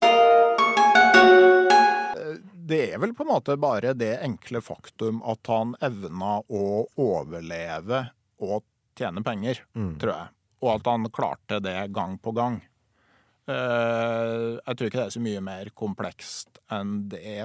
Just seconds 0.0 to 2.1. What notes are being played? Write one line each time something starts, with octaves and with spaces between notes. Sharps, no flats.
F4 A#4 D#5
C#6
G#5
F#5
F#4 C#5 F#5
G#5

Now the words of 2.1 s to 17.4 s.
Det er vel på en måte bare det enkle faktum at han evna å overleve og tjene penger, tror jeg. Og at han klarte det gang på gang. Eh, Jeg tror ikke det er så mye mer komplekst enn det.